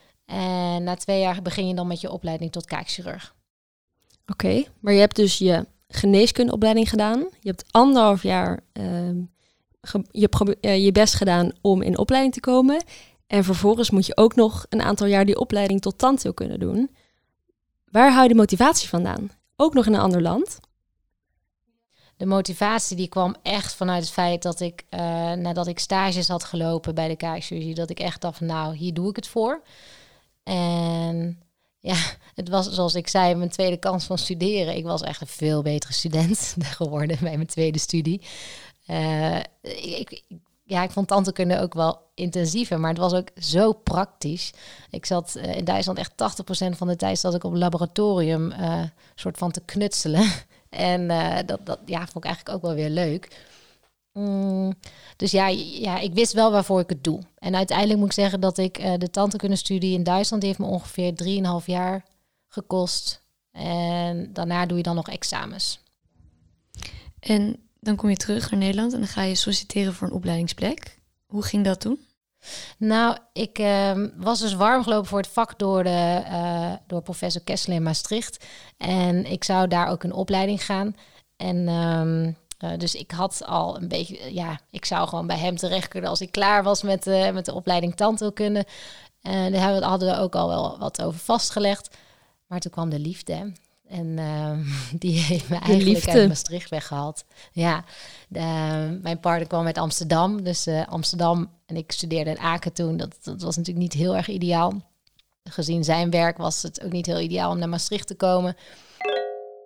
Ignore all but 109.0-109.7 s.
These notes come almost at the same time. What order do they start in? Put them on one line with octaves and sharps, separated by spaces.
F#5 G#4 D5 C5 F5